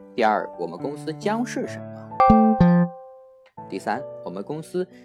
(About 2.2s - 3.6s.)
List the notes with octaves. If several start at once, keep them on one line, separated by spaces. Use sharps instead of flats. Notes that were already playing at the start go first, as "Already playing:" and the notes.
Already playing: C5 G5 D6
A3
F3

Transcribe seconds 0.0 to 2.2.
第二，我们公司将是什么？